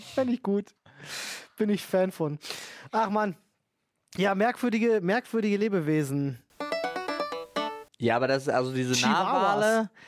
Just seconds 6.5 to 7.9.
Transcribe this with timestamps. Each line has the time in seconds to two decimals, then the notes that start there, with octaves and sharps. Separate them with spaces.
6.60 D4
6.72 E5
6.84 E3 F#5
6.96 F#4
7.08 D4 E4
7.20 D5
7.32 E3
7.56 A3 D4 A4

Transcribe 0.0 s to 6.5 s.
Fände ich gut. Bin ich Fan von. Ach man. Ja, merkwürdige, merkwürdige Lebewesen.